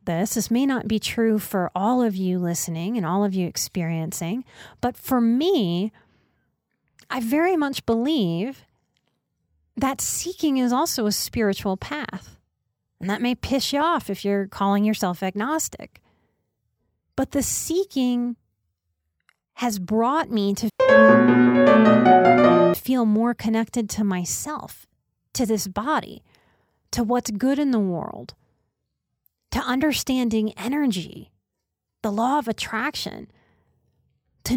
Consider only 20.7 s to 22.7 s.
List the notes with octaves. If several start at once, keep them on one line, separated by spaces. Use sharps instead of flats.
C5
A3 C#5
B2
B2
B2
C#5
A3 D5
B2 D#5
F#3 F#5
B2 F5
D5
F3 D#5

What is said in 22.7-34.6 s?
feel more connected to myself, to this body, to what's good in the world, to understanding energy, the law of attraction, to